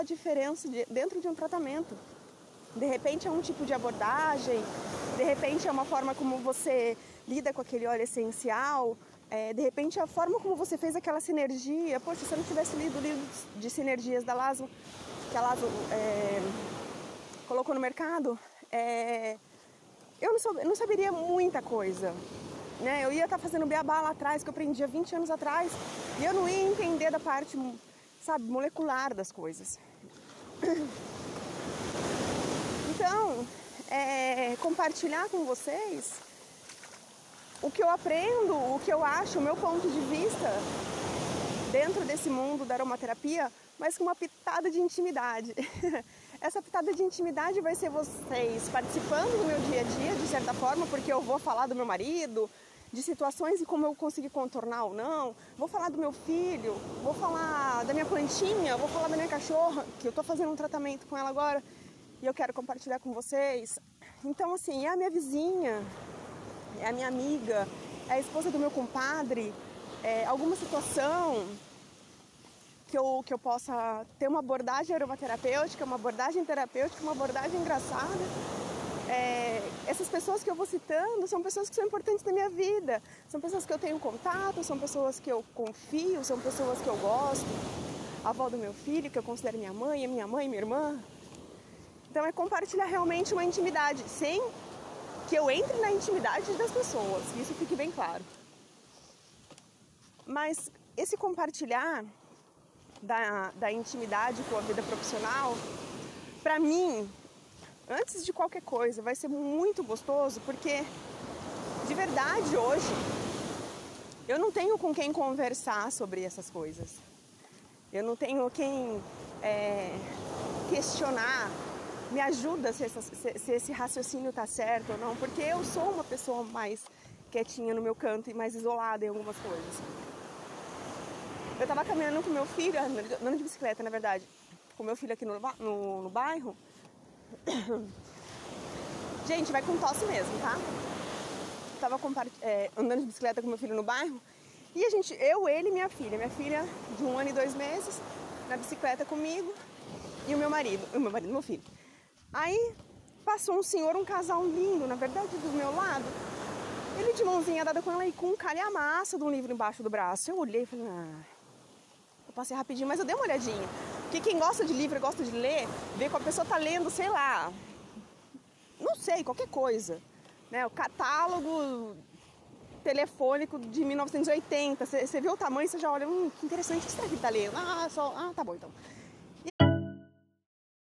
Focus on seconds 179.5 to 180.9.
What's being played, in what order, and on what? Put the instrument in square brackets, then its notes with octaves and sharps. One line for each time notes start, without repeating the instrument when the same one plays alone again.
[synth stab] G2 C#3 E4 F#6